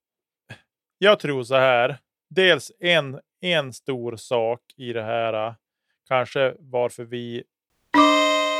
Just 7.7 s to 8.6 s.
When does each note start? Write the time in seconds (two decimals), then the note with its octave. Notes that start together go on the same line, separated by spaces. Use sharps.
7.94 D4 C5 D#5 D6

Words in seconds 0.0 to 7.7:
jag tror så här. Dels en, en stor sak i det här, äh, kanske varför vi